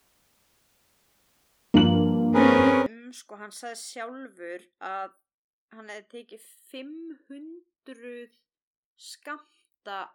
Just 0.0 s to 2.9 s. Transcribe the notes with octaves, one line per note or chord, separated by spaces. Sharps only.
G2 F3 A#3 F#7
C4 C#4 G#4 A#4 B4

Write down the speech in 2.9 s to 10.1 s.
um, sko, hann sagði sjálfur að hann hefði tekið 500 skamta,